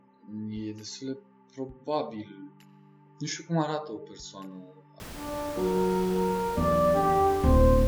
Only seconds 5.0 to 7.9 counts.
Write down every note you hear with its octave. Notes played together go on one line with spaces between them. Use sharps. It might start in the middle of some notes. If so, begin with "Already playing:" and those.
D4
F#3 A#4
A#4
B1 E2 D5
D3 G4
D1 B2 C5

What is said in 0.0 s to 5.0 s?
E destul de probabil. Nu știu cum arată o persoană